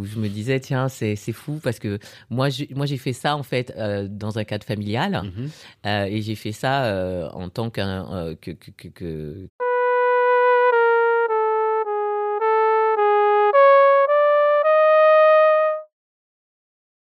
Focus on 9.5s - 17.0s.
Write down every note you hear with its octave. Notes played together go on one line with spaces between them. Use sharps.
B4
A#4
A4
G#4
A4
G#4
C#5
D5
D#5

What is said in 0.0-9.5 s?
je me disais tiens c'est c'est fou parce que moi j'ai moi j'ai fait ça en fait euh, dans un cadre familial Mhm. euh, et j'ai fait ça en tant qu'un que, que, que, que